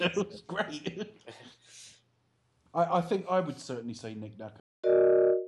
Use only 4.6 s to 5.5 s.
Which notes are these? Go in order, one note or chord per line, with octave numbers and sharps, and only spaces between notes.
F#4 A#4 D5 D#5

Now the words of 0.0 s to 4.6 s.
know, it's great. I, I think I would certainly say Knick Knack.